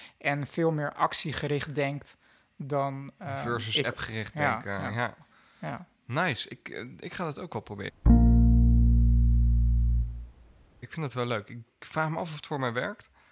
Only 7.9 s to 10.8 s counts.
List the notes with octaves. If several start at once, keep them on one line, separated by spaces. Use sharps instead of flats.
A#1 A#3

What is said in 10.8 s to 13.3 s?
Ik vind dat wel leuk. Ik vraag me af of het voor mij werkt.